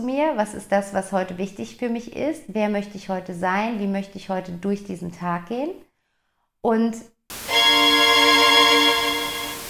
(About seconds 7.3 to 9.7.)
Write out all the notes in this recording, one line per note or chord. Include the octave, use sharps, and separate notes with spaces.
D4 A#4 F5 C6 C#6 G#6